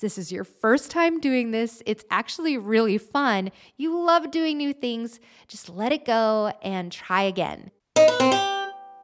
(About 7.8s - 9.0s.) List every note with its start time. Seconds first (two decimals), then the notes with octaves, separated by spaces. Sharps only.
7.96 D#4
8.08 B4
8.20 C4
8.32 G4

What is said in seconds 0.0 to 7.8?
This is your first time doing this. It's actually really fun. You love doing new things. Just let it go and try again.